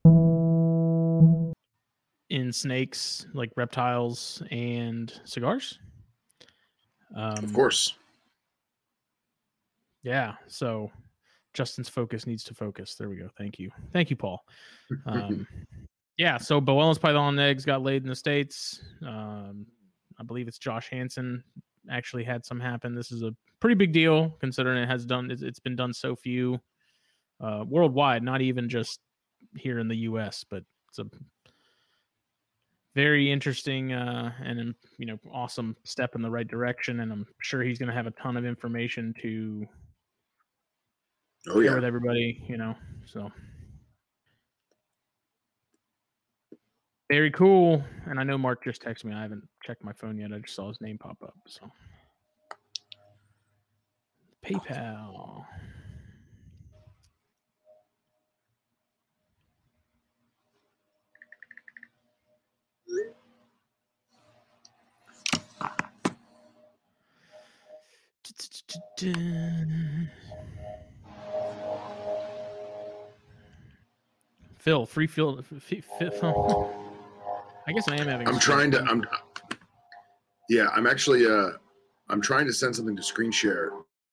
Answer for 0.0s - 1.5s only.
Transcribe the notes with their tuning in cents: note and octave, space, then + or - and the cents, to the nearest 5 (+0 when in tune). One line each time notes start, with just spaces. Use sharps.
E3 -5